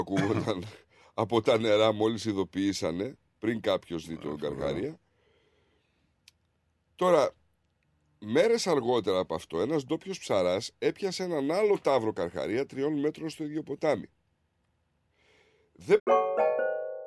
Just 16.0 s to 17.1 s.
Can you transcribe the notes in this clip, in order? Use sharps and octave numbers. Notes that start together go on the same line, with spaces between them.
G4 A4 C#5 F#5 A5 C#6
B4 D#5 G5 A5
C5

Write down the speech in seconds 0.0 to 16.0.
ακούγονταν από τα νερά μόλις ειδοποιήσανε πριν κάποιος δει τον Καρχαρία. Τώρα, Μέρες αργότερα από αυτό, ένας ντόπιος ψαράς έπιασε έναν άλλο τάβρο καρχαρία τριών μέτρων στο ίδιο ποτάμι. Δεν